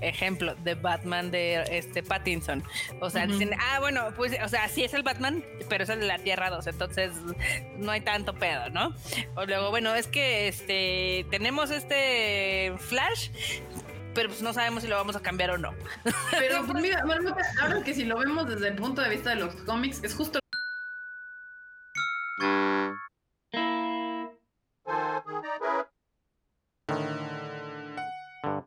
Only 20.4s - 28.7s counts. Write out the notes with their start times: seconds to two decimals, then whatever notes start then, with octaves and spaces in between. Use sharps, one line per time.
20.53 F#6
21.95 E6 F6 C#7
22.40 G2 C#6 G#6 A6
23.54 A#3 E4
24.87 D#3 F3 A4 C5 G#5
25.26 D#3 G#4
25.43 D#4 D5 A#5
25.61 C#4 E4 G#4 A#4 B4
26.89 A2 D3 D#3
27.97 F#5
28.44 G2 D3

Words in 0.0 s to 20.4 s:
Ejemplo, de Batman de este Pattinson. O sea, dicen, ah, bueno, pues, o sea, sí es el Batman, pero es el de la Tierra 2, entonces no hay tanto pedo, ¿no? O luego, bueno, es que este tenemos este Flash, pero pues no sabemos si lo vamos a cambiar o no. Pero pues mira, ahora que si lo vemos desde el punto de vista de los cómics, es justo